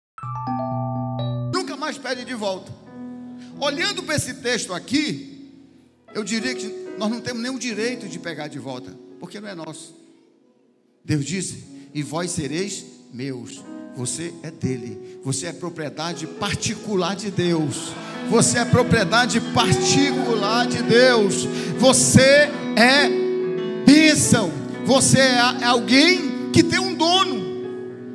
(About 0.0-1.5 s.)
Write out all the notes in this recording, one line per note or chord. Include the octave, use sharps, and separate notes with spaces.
E6
B2 D6
A5
B3 G5
E5
B2
B3
B2 D5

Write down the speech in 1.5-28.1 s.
nunca mais pede de volta. Olhando para esse texto aqui, eu diria que nós não temos nenhum direito de pegar de volta, porque não é nosso. Deus disse: E vós sereis meus. Você é dele. Você é propriedade particular de Deus. Você é propriedade particular de Deus. Você é bênção. Você é alguém que tem um dono.